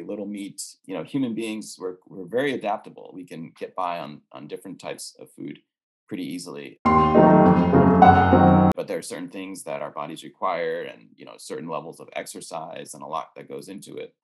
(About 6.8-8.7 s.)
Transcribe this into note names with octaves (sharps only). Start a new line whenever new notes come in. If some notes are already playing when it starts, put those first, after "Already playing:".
D#2 C6
D#3 F#3 A3 D#4
F2
C#3 F#3 A3
F#2 F#5
D#3 F#3 C4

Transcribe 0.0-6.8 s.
little meat. You know, human beings, we're, we're very adaptable. We can get by on, on different types of food pretty easily.